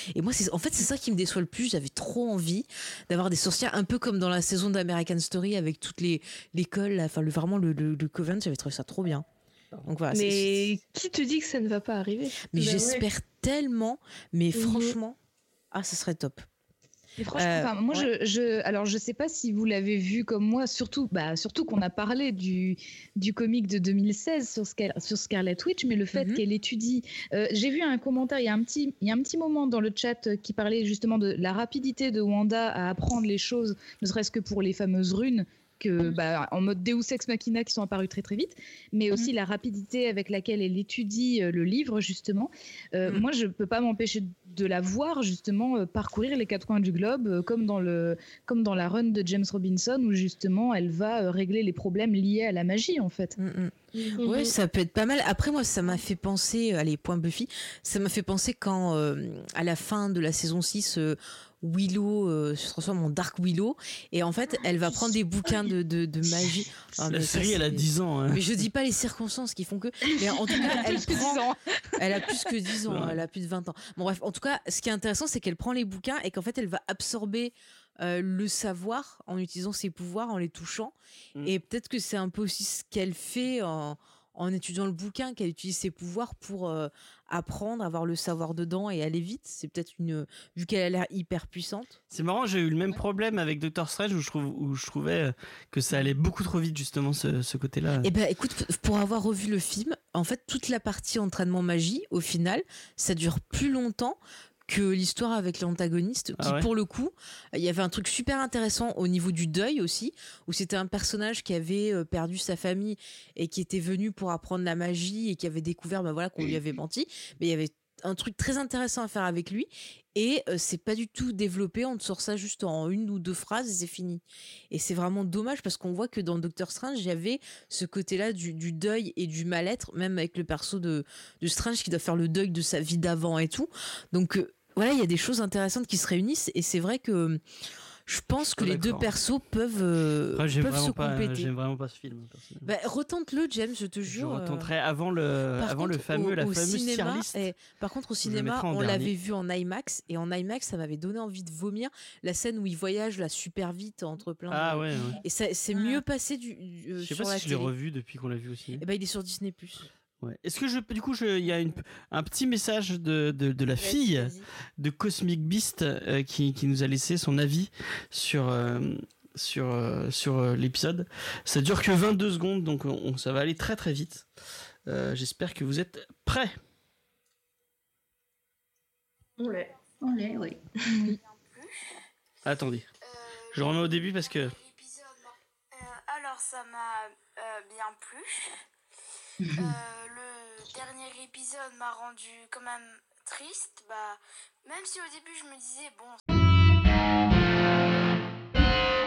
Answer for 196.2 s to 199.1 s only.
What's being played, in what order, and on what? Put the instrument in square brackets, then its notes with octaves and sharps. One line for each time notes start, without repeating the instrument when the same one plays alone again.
[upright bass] A1 F#2 [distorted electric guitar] E4
[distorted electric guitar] G#2 [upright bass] G#3
[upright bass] A#2 [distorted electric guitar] F3 A3
[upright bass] A#3 D4 [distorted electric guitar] C5 F#5